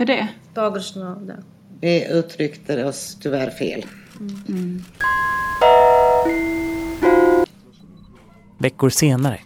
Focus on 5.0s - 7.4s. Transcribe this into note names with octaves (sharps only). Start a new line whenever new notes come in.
C6 G#6
B4 D#5 E5 F#5 A#5
E4 C7
D#4 F4 F#4 C5 F5